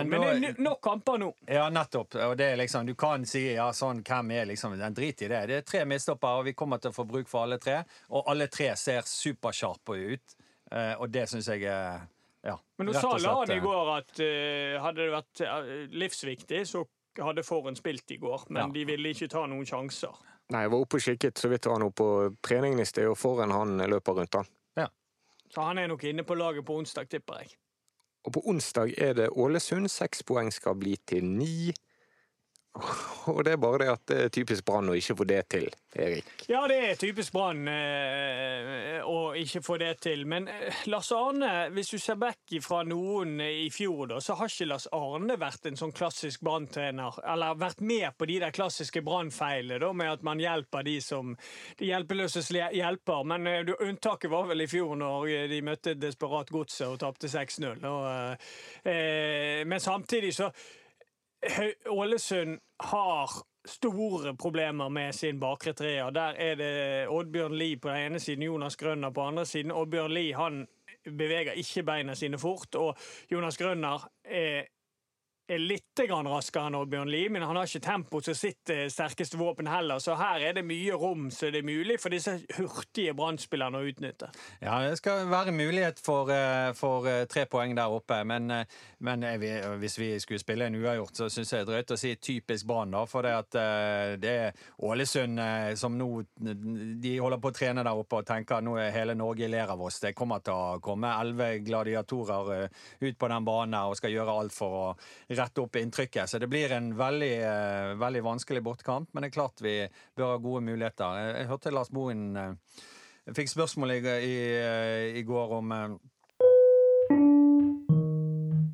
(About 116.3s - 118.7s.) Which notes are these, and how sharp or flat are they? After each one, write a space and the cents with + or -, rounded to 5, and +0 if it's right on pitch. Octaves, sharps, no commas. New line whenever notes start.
B4 +30
D4 -30
D#3 +5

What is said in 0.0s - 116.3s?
men- Men, men det er nok kamper nå. Ja, nettopp. Og det er liksom, Du kan si ja, sånn, hvem er liksom den Drit i det. Det er tre midtstoppere, og vi kommer til å få bruk for alle tre. Og alle tre ser supersharpe ut, eh, og det syns jeg er ja, Men nå sa Lan i eh, går at uh, hadde det vært eh, livsviktig, så hadde Foren spilt i går. Men Ja. de ville ikke ta noen sjanser. Nei, jeg var oppe og kikket så vidt det var noe på treningen i sted, og foran han løper rundt han. Ja. Så han er nok inne på laget på onsdag, tipper jeg. Og på onsdag er det Ålesund. Seks poeng skal bli til ni. Og det er bare det at det er typisk Brann å ikke få det til, Erik. Ja, det er typisk Brann eh, å ikke få det til. Men eh, Lars Arne, hvis du ser vekk fra noen i fjor, da, så har ikke Lars Arne vært en sånn klassisk Brann-trener. Eller vært med på de der klassiske Brann-feilene, med at man hjelper de som De hjelpeløses hjelper. Men eh, unntaket var vel i fjor, når de møtte desperat godset og tapte 6-0. og, eh, eh, Men samtidig så Ålesund har store problemer med sin bakre treer. Der er det Oddbjørn Lie på den ene siden, Jonas Grønner på den andre siden. Oddbjørn Lie han beveger ikke beina sine fort, og Jonas Grønner er, er litt raskere enn Oddbjørn Lie, men han har ikke tempo som sitt sterkeste våpen heller, så her er det mye rom så det er mulig for disse hurtige Brann-spillerne å utnytte. Ja, det skal være mulighet for, eh, for eh, tre poeng der oppe. Men, eh, men vi, hvis vi skulle spille en uavgjort, så syns jeg det er drøyt å si typisk Brann. da, For det, at, det er Ålesund som nå De holder på å trene der oppe og tenker nå er hele Norge ler av oss. Det kommer til å komme elleve gladiatorer ut på den banen og skal gjøre alt for å rette opp inntrykket. Så det blir en veldig, eh, veldig vanskelig bortekamp, men det er klart vi bør ha gode muligheter. Jeg, jeg hørte Lars Bohin eh, fikk spørsmål i, i, i går om eh,